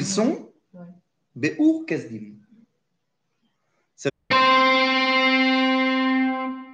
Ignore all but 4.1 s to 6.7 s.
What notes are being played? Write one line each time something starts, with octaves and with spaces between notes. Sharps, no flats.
C4 C5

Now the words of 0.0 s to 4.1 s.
sont. Be'ur Kasdim. Ça